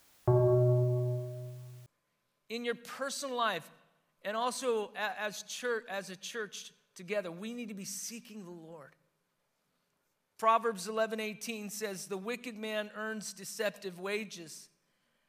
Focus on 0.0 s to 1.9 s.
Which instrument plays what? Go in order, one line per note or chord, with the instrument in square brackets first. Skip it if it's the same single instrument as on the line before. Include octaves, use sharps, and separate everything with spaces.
[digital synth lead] B2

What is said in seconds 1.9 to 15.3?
In your personal life, and also, as, church, as a church together, we need to be seeking the Lord. Proverbs 11:18 says, The wicked man earns deceptive wages,